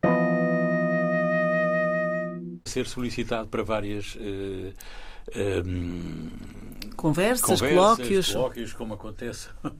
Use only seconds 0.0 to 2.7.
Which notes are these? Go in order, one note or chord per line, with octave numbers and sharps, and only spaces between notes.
E3 F3 B3 D#5